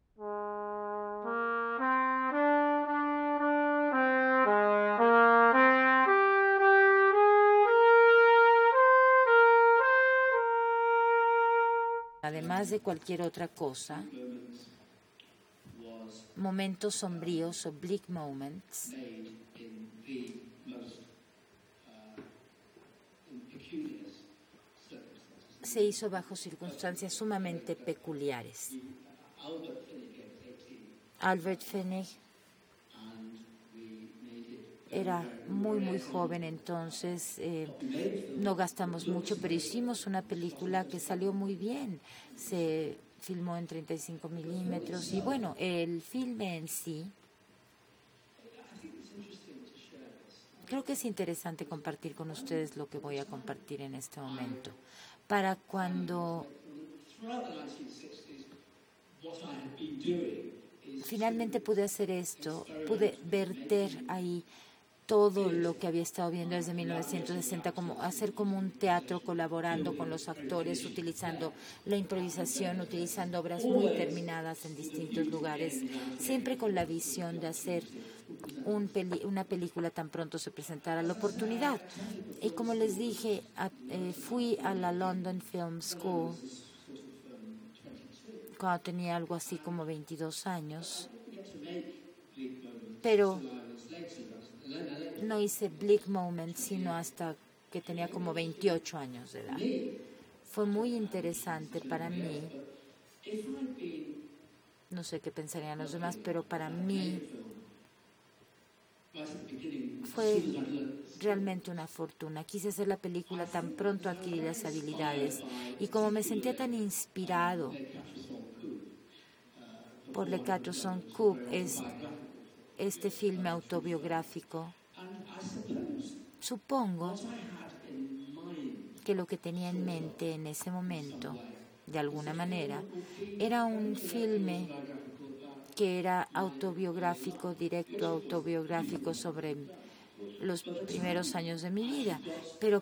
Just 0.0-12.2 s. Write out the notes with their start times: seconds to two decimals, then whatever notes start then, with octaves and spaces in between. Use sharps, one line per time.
0.19 G#3
1.25 A#3
1.79 C4
2.32 D4
2.85 D4
3.39 D4
3.92 C4
4.46 G#3
4.99 A#3
5.53 C4
6.06 G4
6.59 G4
7.13 G#4
7.66 A#4
8.73 C5
9.26 A#4
9.80 C5
10.33 A#4